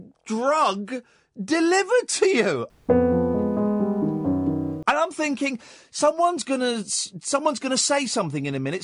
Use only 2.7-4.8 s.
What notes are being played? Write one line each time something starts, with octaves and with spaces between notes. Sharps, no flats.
F2 B3
F3
G#3
G#3
G3
D#3
F#2
D#3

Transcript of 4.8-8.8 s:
And I'm thinking someone's gonna someone's gonna say something in a minute.